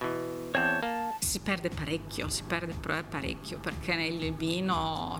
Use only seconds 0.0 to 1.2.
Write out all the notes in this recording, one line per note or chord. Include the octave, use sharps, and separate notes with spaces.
B2 E3
E2 C4 C#5 A5 G6
A#3 A5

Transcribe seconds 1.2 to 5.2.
si perde parecchio, si perde parecchio perché nel vino